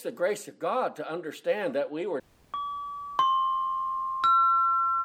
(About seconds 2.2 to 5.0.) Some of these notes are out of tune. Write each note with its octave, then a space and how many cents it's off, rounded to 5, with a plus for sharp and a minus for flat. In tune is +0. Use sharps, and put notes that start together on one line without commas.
D6 -40
C6 +20
E6 +45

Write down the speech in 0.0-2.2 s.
the grace of God to understand that we were